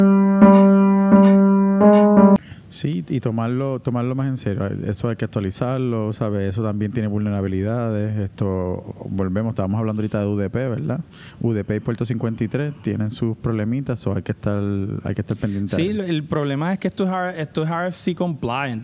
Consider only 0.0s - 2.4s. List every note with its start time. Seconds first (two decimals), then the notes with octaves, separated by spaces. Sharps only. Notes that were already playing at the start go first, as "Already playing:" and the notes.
Already playing: G3
0.42 G3
1.12 G3
1.81 G#3
2.17 G3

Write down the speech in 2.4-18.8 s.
Sí, y tomarlo, tomarlo más en serio. Eso hay que actualizarlo, ¿sabes? Eso también tiene vulnerabilidades. Esto, volvemos, estábamos hablando ahorita de UDP, ¿verdad? UDP y Puerto 53 tienen sus problemitas, o hay que estar, hay que estar pendiente. Sí, el problema es que esto es, esto es RFC compliant.